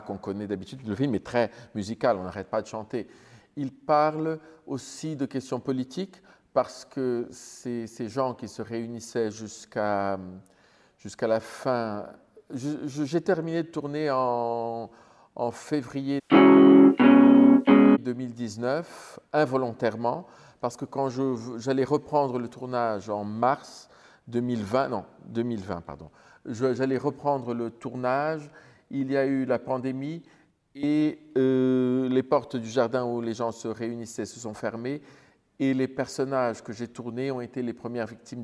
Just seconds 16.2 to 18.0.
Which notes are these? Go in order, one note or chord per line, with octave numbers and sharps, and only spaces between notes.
C#3 E3 G#3 C#4 F#4
B2 G#3 C#4
B2 G#3 C#4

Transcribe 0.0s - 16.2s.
qu'on connaît d'habitude. Le film est très musical, on n'arrête pas de chanter. Il parle aussi de questions politiques parce que ces gens qui se réunissaient jusqu'à jusqu'à la fin. J'ai terminé de tourner en, février